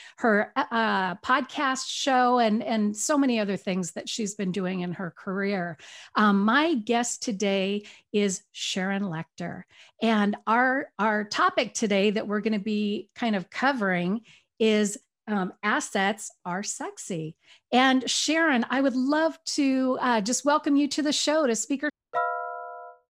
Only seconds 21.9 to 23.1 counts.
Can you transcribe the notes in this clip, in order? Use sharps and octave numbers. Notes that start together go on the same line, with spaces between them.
B4 D#5 F5 B5 E6 F6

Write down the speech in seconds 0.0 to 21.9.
her uh, podcast show, and, and so many other things that she's been doing in her career. Um, my guest today is Sharon Lechter. And our, our topic today that we're going to be kind of covering is um, assets are sexy. And Sharon, I would love to uh, just welcome you to the show to Speaker